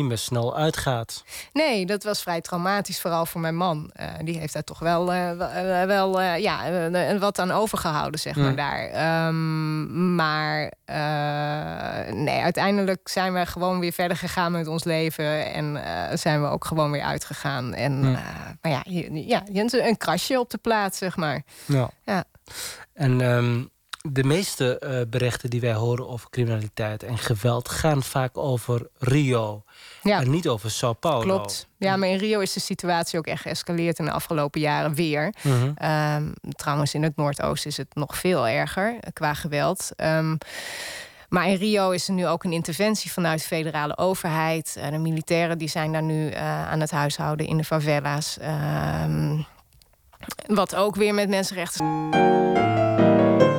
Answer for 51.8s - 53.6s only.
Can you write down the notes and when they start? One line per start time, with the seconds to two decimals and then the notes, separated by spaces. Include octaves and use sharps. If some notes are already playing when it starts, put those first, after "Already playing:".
Already playing: D#3 G#5
52.13 F#3 A#3 G5
52.55 A2 F5
52.77 E5
52.98 E3 G3 A#3 D#5
53.19 C#5
53.40 D3 C5